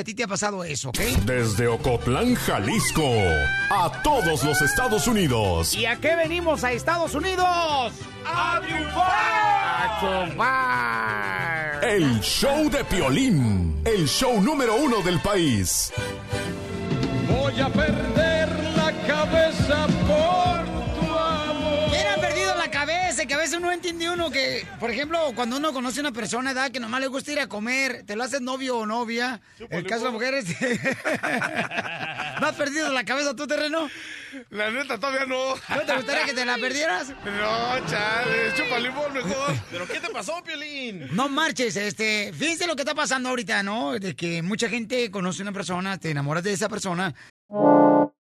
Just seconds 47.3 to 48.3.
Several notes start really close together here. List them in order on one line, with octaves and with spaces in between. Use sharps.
G#3 D3 F3 D4